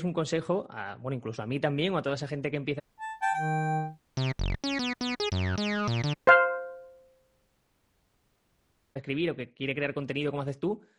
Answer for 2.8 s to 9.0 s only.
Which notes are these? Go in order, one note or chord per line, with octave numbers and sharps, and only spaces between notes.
A5
G5 A5
D#3 G5
C3
F#1
C#4
B3
B3
G#4
F#2
G#3
A#2
D3
C5 F5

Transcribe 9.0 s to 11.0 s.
a escribir o que quiere crear contenido como haces tú,